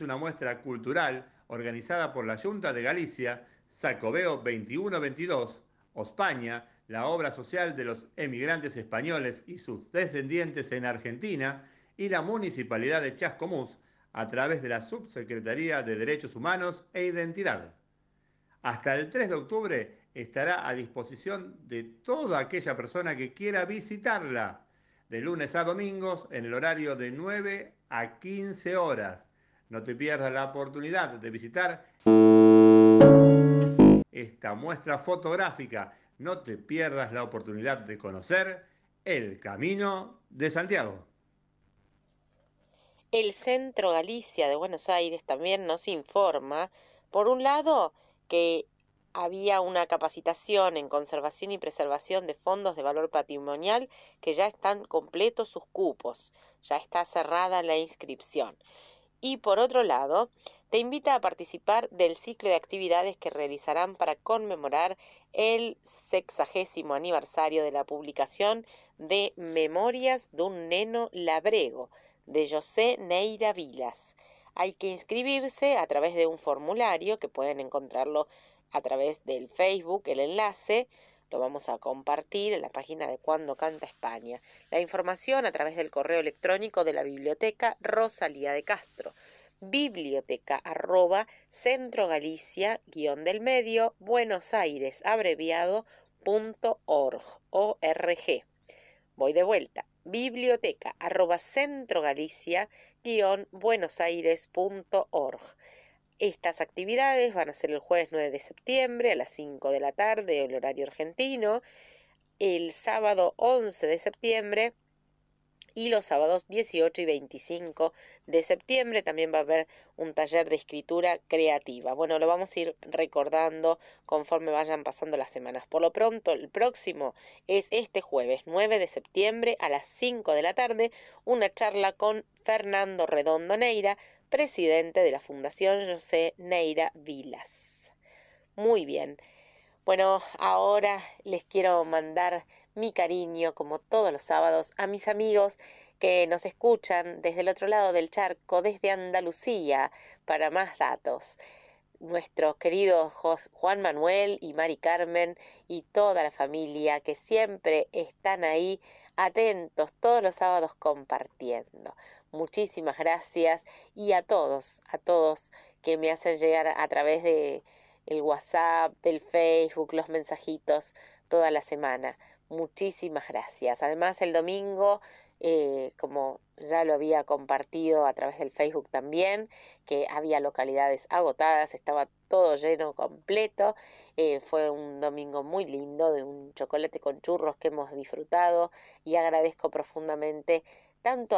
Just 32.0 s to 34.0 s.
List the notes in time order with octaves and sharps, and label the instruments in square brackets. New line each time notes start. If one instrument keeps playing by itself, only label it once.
[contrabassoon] A2
[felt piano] D3 C#4 C#5
[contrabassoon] G#1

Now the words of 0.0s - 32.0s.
una muestra cultural organizada por la Junta de Galicia, Sacobeo 2122, Ospaña, la obra social de los emigrantes españoles y sus descendientes en Argentina, y la Municipalidad de Chascomús, a través de la Subsecretaría de Derechos Humanos e Identidad. Hasta el 3 de octubre estará a disposición de toda aquella persona que quiera visitarla, de lunes a domingos en el horario de 9 a 15 horas. No te pierdas la oportunidad de visitar